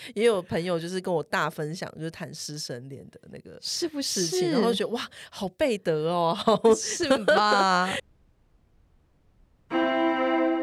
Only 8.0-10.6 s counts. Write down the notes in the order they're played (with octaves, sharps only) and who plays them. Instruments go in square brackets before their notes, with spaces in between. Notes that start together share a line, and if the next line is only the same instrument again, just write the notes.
[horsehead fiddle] C4 E4